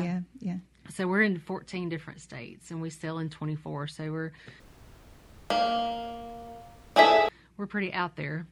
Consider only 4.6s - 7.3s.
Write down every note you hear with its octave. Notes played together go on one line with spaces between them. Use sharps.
A#3
E4 G#4 A4 E5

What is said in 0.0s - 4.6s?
yeah, yeah. So we're in 14 different states and we sell in 24. So we're